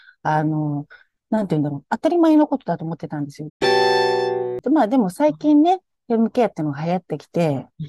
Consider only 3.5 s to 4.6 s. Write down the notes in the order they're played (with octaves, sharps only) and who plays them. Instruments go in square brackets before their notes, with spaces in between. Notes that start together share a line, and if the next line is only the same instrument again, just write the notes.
[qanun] B2 F#3 G5 [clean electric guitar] G4 [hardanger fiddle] A5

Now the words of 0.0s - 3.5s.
あの、なんて言うんだろう。当たり前のことだと思ってたんですよ。